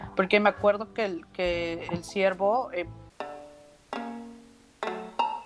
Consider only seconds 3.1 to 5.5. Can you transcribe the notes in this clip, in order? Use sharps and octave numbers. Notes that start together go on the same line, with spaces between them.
D3
A#3 C#4
F#3 A3
A5 A#5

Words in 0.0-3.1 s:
porque me acuerdo que el, que el ciervo eh,